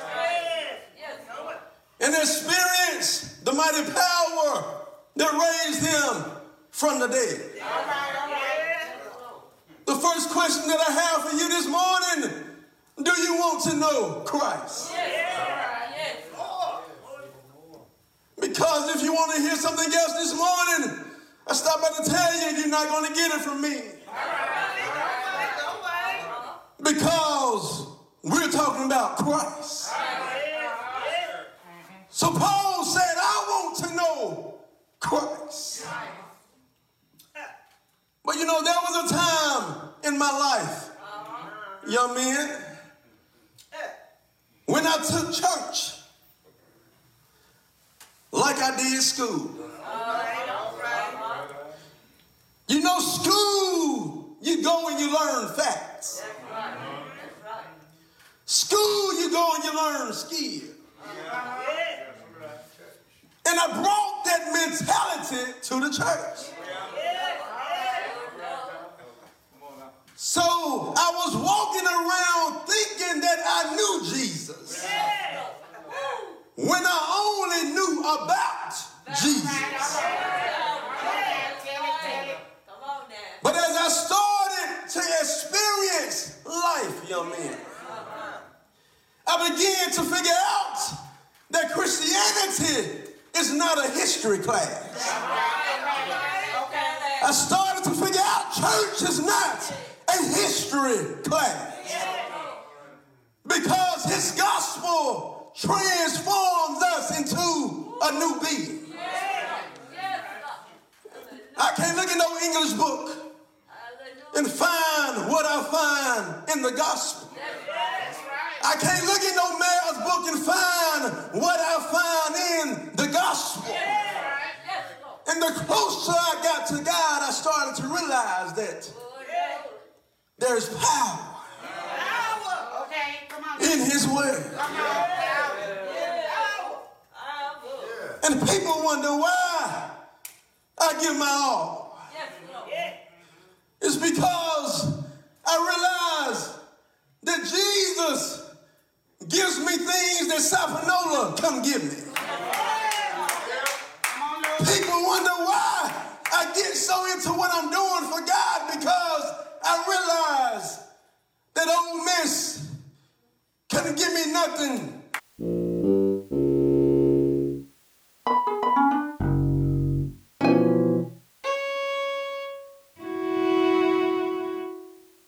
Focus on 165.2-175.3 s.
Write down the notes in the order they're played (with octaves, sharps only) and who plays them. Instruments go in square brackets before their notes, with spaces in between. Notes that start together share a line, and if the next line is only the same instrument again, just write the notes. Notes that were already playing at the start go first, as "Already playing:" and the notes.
[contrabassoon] A#1
G2
C#2
[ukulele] B5
G#4
B5
C#4
D4
[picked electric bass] F#1
[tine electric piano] B2 E3 F3 [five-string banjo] C#4 G#5
[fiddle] C#5
[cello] E4 F#4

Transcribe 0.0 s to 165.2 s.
Yes. Yes. Know and experience the mighty power that raised him from the dead. The first question that I have for you this morning do you want to know Christ? Because if you want to hear something else this morning, I stop by to tell you you're not going to get it from me. Because we're talking about Christ. So Paul said, I want to know Christ. But you know, there was a time in my life, young men, when I took church like I did school. You know, school, you go and you learn facts. School, you go and you learn skill. And I brought that mentality to the church. So I was walking around thinking that I knew Jesus when I only knew about Jesus. But as I started to experience life, young men, I began to figure out that Christianity is not a history class. I started to figure out church is not a history class. Because his gospel transforms us into a new being. I can't look in no English book and find what I find in the gospel. I can't look in no math book and find what I find in the gospel. And the closer I got to God, I started to realize that there's power in his word. And people wonder why I give my all. It's because I realize that Jesus gives me things that Sapanola come give me. Wonder why I get so into what I'm doing for God because I realize that old miss couldn't give me nothing